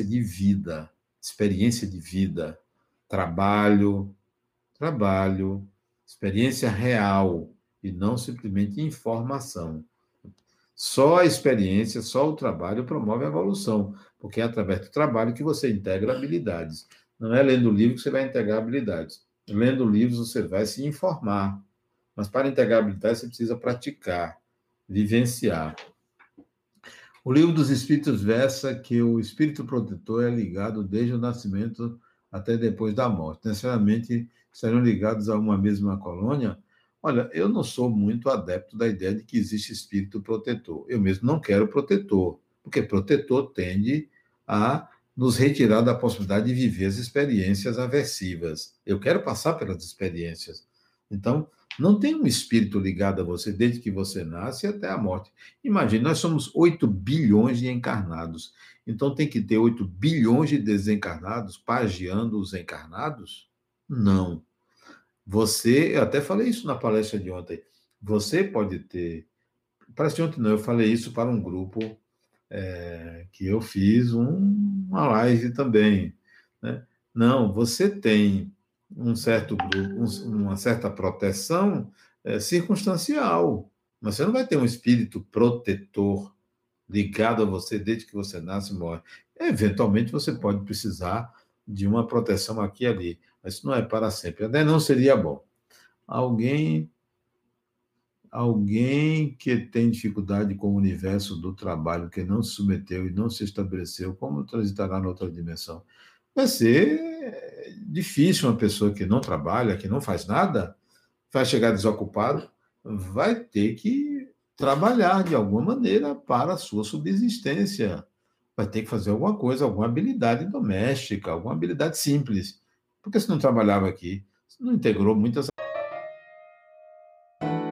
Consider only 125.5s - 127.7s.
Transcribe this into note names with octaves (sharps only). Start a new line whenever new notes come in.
C#5 D#5
D5 E5
D#5 F5
E3 A3 D4 F#4 B4 E5 F#5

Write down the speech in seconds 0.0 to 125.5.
de vida, experiência de vida, trabalho, trabalho, experiência real e não simplesmente informação. Só a experiência, só o trabalho promove a evolução, porque é através do trabalho que você integra habilidades. Não é lendo livro que você vai integrar habilidades. Lendo livros você vai se informar. Mas para integrar habilidades você precisa praticar, vivenciar. O livro dos Espíritos versa que o espírito protetor é ligado desde o nascimento até depois da morte. Necessariamente serão ligados a uma mesma colônia. Olha, eu não sou muito adepto da ideia de que existe espírito protetor. Eu mesmo não quero protetor, porque protetor tende a nos retirar da possibilidade de viver as experiências aversivas. Eu quero passar pelas experiências. Então, não tem um espírito ligado a você desde que você nasce até a morte. Imagine, nós somos 8 bilhões de encarnados. Então tem que ter 8 bilhões de desencarnados pagiando os encarnados? Não. Você, eu até falei isso na palestra de ontem. Você pode ter. Parece de ontem não, eu falei isso para um grupo é, que eu fiz um, uma live também. Né? Não, você tem um certo um, uma certa proteção é, circunstancial. Mas você não vai ter um espírito protetor ligado a você desde que você nasce e morre. Eventualmente você pode precisar de uma proteção aqui e ali, mas isso não é para sempre. Até não seria bom. Alguém alguém que tem dificuldade com o universo do trabalho, que não se submeteu e não se estabeleceu, como transitará outra dimensão? Vai ser difícil uma pessoa que não trabalha, que não faz nada, vai chegar desocupado, vai ter que trabalhar de alguma maneira para a sua subsistência. Vai ter que fazer alguma coisa, alguma habilidade doméstica, alguma habilidade simples. Porque se não trabalhava aqui, não integrou muitas